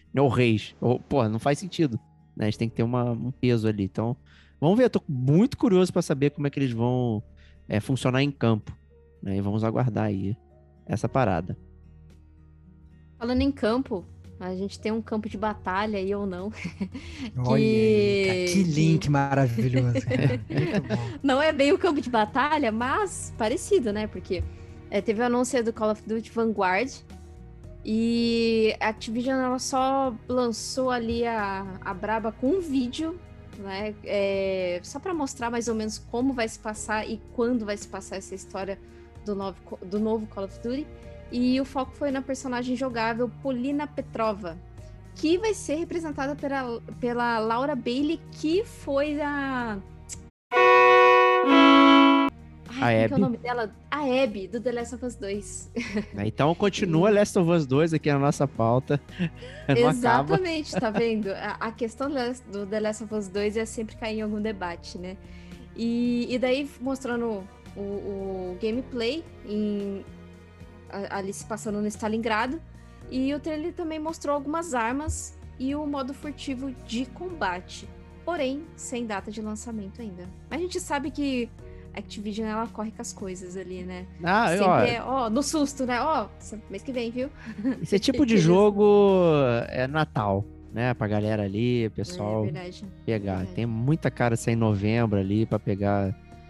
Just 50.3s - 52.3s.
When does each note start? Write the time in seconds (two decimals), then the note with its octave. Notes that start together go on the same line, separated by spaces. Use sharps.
50.53 F#4 B4
51.45 C#4 E4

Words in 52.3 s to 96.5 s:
Ai, a Abby. é o nome dela? A Abby, do The Last of Us 2. É, então continua. Last of Us 2 aqui na nossa pauta. Exatamente, tá vendo? A, a, questão do The Last of Us 2 é sempre cair em algum debate, né? E, e daí mostrando o, o gameplay em ali se passando no Stalingrado. E o trailer também mostrou algumas armas e o modo furtivo de combate. Porém, sem data de lançamento ainda. A gente sabe que Activision ela corre com as coisas ali, né? Ah, Sempre ó, é, ó, no susto, né? Ó, mês que vem, viu? esse tipo de jogo é Natal, né? Pra galera ali, É pessoal verdade. pegar. verdade. Tem muita cara sair em novembro ali pra pegar